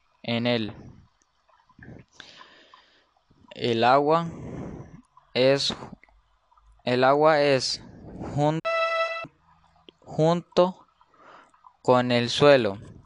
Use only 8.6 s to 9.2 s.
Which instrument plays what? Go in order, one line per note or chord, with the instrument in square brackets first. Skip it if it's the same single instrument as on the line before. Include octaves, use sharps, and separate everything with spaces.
[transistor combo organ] E5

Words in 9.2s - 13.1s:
junto con el suelo